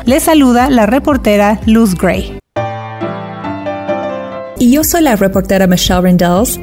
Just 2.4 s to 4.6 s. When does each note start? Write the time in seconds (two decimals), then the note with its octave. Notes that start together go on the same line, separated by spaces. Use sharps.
2.56 A2 D5 G5
3.01 E3 G3 E4
3.44 G2 E5 A5
3.66 D5 G5
3.88 G3 C4 E4 D5 G5
4.03 D5
4.09 C5
4.32 C5 E5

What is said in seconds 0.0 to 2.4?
Le saluda la reportera Luz Gray.